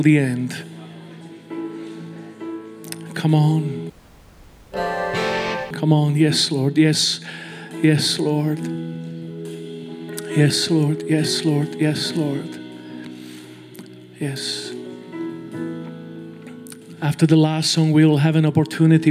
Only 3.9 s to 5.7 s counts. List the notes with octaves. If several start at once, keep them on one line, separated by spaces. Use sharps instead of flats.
B1 F3 G4 C5 D5 A5
F3 A3 F#4 A4